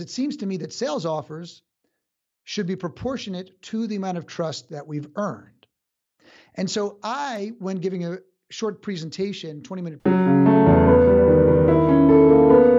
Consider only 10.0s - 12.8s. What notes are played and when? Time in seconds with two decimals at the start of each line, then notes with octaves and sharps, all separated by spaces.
10.06 F#3
10.26 C#3
10.46 A3
10.66 E2
10.87 B3
11.07 G3
11.27 D#3
11.48 D#3
11.68 E4
11.88 C#4
12.09 A4
12.29 A#3
12.50 B3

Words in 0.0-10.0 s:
it seems to me that sales offers should be proportionate to the amount of trust that we've earned. And so I, when giving a short presentation, 20 minute